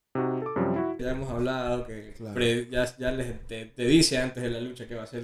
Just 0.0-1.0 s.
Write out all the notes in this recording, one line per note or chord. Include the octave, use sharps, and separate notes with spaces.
C3 D#4 F#4
A4 D6
F#2 C3 F3 G3
E4 F#4